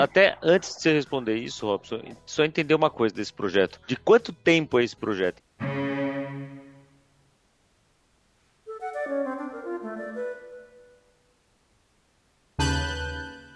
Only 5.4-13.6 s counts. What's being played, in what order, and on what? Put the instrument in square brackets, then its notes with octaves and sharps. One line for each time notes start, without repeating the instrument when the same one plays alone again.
[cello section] C#3
[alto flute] A4
F#5
D5
C#4
C4
D4
A#4
F4
A3
D5
B4
[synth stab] D#2 C#3 B4 A5 F#6 G6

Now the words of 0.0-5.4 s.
até antes de você responder isso, Robson, só entender uma coisa desse projeto. De quanto tempo é esse projeto?